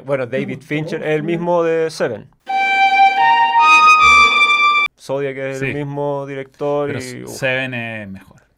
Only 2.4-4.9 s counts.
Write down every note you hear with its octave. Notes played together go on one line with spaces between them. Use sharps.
G5
A#5
D#6
D6
D6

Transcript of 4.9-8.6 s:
Zodiac es Sí. el mismo director pero y... Seven es mejor.